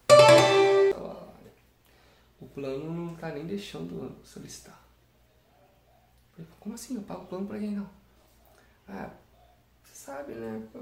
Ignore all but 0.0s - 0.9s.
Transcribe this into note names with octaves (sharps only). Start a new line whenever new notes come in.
D5
A4
E4
G4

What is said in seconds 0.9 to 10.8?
Ela, o plano não tá nem deixando solicitar. Falei, como assim? Eu pago o plano pra quem não? Ah, você sabe, né?